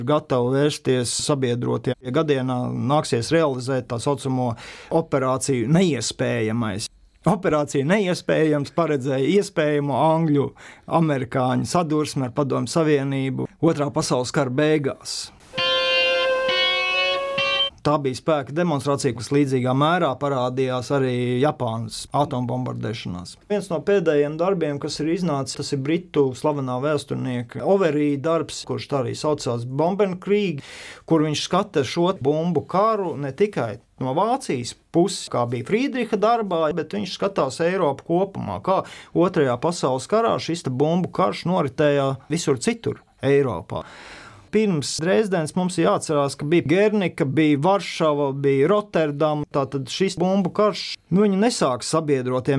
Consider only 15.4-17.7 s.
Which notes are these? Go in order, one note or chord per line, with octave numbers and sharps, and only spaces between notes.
F4 C5
F#4
C#5
G4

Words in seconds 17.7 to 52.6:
Tā bija spēka demonstrācija, kas līdzīgā mērā parādījās arī Japānas atombombardēšanās. Viens no pēdējiem darbiem, kas ir iznācis, tas ir britu slavenā vēsturnieka Overija darbs, kurš tā arī saucās Bombenkrīgi, kur viņš skata šo bumbu karu ne tikai no Vācijas puses, kā bija Friedricha darbā, bet viņš skatās Eiropu kopumā, kā Otrajā pasaules karā šis bumbu karš noritēja visur citur Eiropā. Pirms Dresdens mums jāatcerās, ka bija Gernika, bija Varšava, bija Rotterdama. Tātad šis bumbu karš nu, viņi nesāk sabiedrotie.